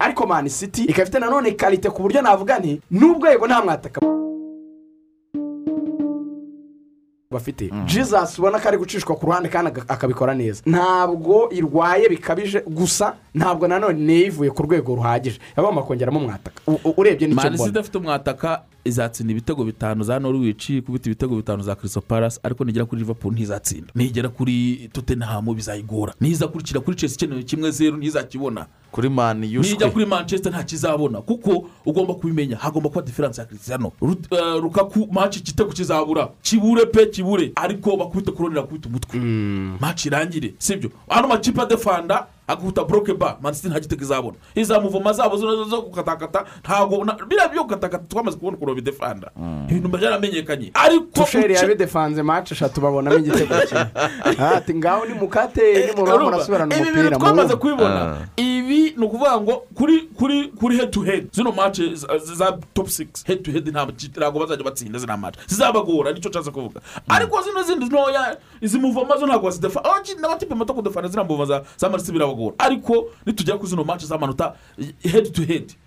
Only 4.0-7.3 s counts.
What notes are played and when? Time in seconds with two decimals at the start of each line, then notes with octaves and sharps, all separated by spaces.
4.02 D#4
5.34 D4
5.67 D#4
5.77 D4
5.86 D#4
6.00 D4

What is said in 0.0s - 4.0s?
Ariko mani city ikaba ifite nanone karite ku buryo navuga nti nubwo yego nta mwataka